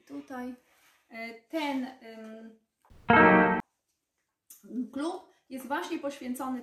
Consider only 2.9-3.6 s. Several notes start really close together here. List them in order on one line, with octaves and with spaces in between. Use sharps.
A#3 A4 D#4 F#3 G4